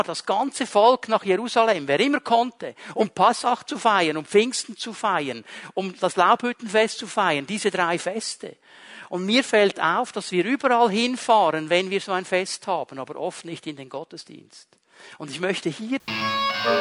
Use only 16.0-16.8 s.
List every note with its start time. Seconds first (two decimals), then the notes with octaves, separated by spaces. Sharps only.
16.09 A2
16.21 C#5
16.51 C5 F#5
16.65 A#3 G#4 D5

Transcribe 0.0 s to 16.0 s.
das ganze Volk nach Jerusalem, wer immer konnte, um Passach zu feiern, um Pfingsten zu feiern, um das Laubhüttenfest zu feiern, diese drei Feste. Und mir fällt auf, dass wir überall hinfahren, wenn wir so ein Fest haben, aber oft nicht in den Gottesdienst. Und ich möchte hier